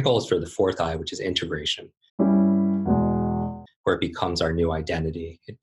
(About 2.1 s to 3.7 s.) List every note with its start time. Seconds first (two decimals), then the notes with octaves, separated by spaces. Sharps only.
2.19 G2 G3 C#4 E4 G4
2.85 E2 B2 G#3